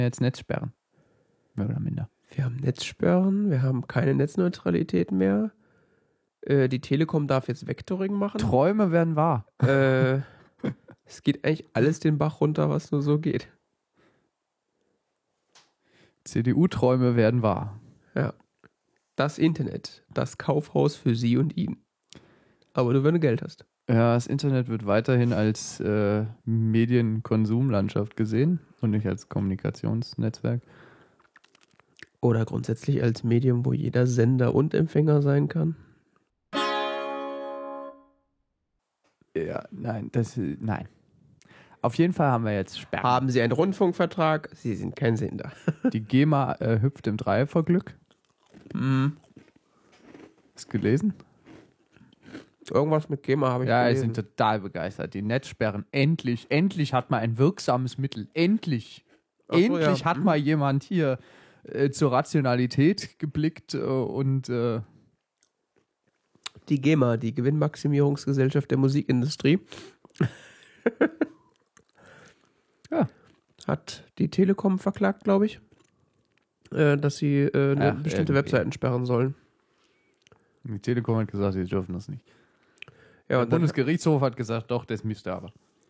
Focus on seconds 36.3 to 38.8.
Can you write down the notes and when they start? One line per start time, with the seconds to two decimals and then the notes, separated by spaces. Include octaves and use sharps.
36.53 G#3 C#4 F4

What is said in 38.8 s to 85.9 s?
Ja, nein, das nein. Auf jeden Fall haben wir jetzt Sperren. Haben Sie einen Rundfunkvertrag? Sie sind kein Sender. Die GEMA äh, hüpft im Dreierverglück. Mhm. Hast du gelesen? Irgendwas mit GEMA habe ich Ja, ich gelesen. bin total begeistert. Die Netzsperren. Endlich, endlich hat man ein wirksames Mittel. Endlich. So, endlich ja. hat mal jemand hier äh, zur Rationalität geblickt äh, und äh, Die GEMA, die Gewinnmaximierungsgesellschaft der Musikindustrie, ja, hat die Telekom verklagt, glaube ich, äh, dass sie äh, Ach, bestimmte. Webseiten sperren sollen. die Telekom hat gesagt, sie dürfen das nicht. Ja, Der Bundesgerichtshof hat gesagt, doch, das müsste aber.